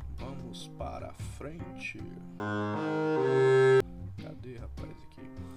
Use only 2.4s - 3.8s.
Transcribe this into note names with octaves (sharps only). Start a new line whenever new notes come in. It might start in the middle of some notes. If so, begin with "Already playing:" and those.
Already playing: G#2
D#3
C3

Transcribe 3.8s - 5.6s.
Cadê, rapaz, aqui?